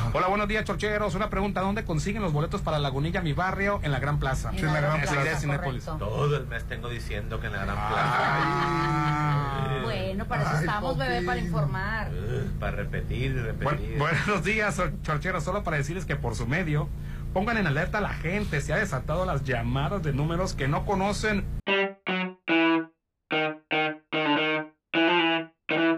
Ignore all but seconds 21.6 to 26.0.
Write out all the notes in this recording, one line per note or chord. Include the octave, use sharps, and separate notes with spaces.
G3
F#3
E3
D#3
D#3
D#3
D3
D#3
E3
F3
E3
D#3
E3